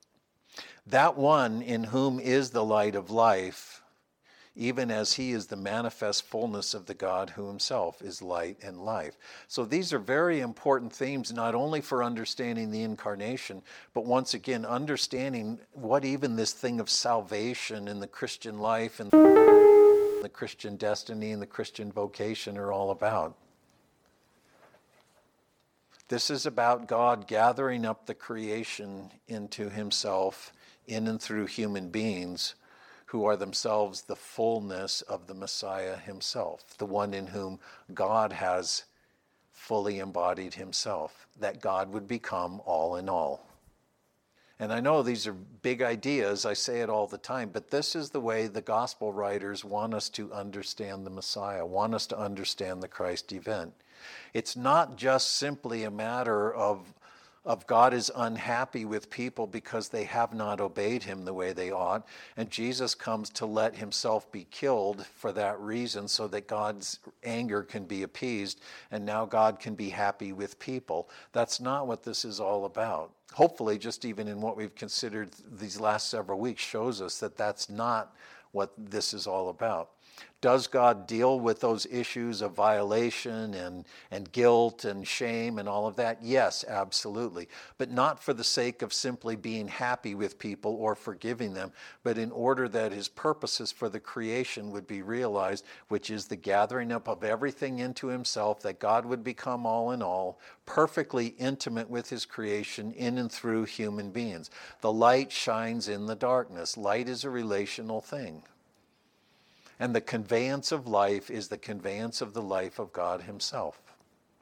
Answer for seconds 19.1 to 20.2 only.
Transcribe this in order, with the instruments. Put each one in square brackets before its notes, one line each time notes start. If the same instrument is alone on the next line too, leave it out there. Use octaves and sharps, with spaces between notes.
[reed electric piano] D#4
G4
A4
G#4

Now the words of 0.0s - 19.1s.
That one in whom is the light of life, even as he is the manifest fullness of the God who himself is light and life. So these are very important themes, not only for understanding the incarnation, but once again, understanding what even this thing of salvation in the Christian life and